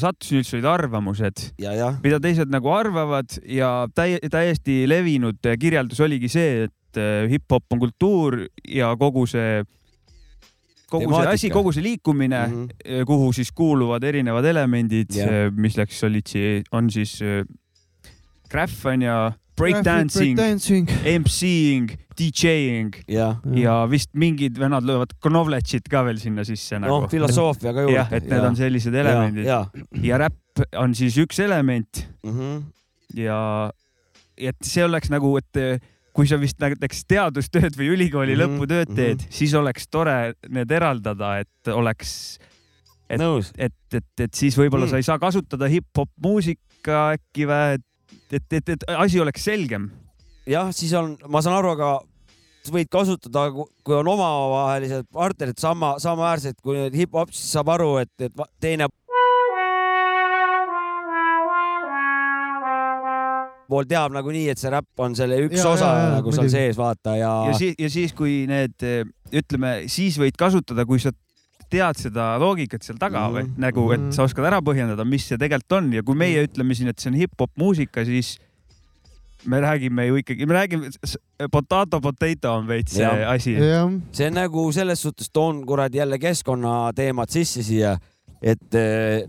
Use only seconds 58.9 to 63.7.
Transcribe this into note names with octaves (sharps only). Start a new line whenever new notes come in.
B4
F#4
F4
E4
F4
C#4
C4
C4